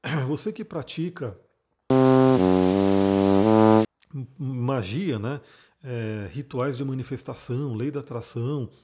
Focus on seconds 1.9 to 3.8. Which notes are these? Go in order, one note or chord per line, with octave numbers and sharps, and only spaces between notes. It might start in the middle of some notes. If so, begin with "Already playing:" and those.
Already playing: C3
F#2
G2
A2